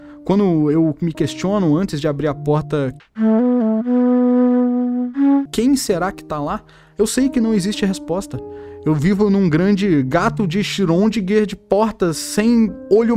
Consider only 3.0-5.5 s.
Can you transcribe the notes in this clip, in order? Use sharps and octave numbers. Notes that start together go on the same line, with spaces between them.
A3
B3
A3
B3
C#4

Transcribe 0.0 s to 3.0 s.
Quando eu me questiono antes de abrir a porta,